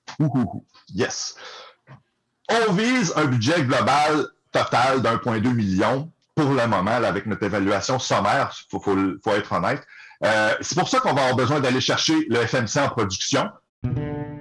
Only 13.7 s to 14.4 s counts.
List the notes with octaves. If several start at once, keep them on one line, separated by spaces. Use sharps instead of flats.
B2
D#3
D3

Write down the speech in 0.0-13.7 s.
Ouhouhou. Yes. On vise un budget global total d'1,2 million pour le moment, là, avec notre évaluation sommaire, il faut, faut, faut être honnête. Euh, c'est pour ça qu'on va avoir besoin d'aller chercher le FMC en production,